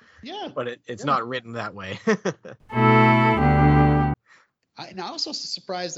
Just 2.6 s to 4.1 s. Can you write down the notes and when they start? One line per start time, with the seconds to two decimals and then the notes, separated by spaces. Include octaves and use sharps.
2.73 B2 A3 E4 A4
3.37 D2 D3 B3 G4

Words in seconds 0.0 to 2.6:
yeah. but it, it's Yeah. not written that way.